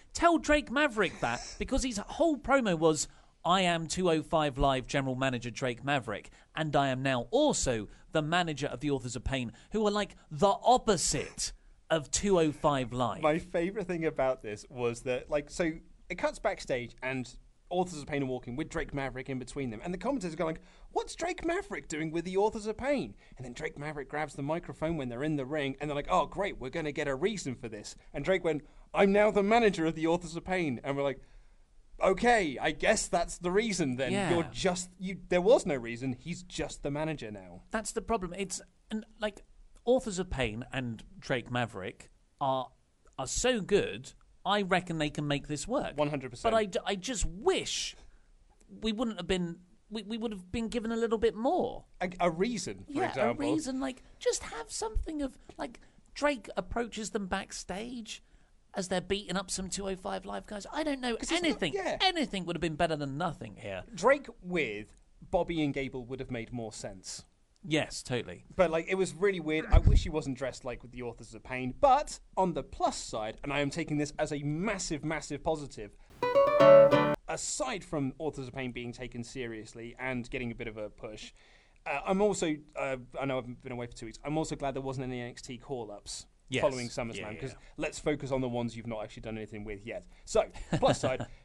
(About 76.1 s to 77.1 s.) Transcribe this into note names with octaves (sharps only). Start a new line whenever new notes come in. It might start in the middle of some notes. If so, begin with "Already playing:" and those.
B4
C#5
D5
D3 F#3 A3 C#5 E5
D3 F#3 A3 B4 D5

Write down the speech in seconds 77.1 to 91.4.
aside from authors of pain being taken seriously and getting a bit of a push, uh, I'm also uh, I know I've been away for two weeks. I'm also glad there wasn't any NXT call ups. Yes. Following Yeah, SummerSlam, yeah, because yeah. let's focus on the ones you've not actually done anything with yet. So, plus side,